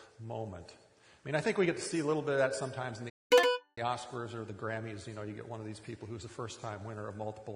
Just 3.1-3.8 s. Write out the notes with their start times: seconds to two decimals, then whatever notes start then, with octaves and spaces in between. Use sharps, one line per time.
3.32 B4
3.37 F4
3.43 B4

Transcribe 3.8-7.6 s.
Oscars or the Grammys. You know, you get one of these people who's a first time winner of multiple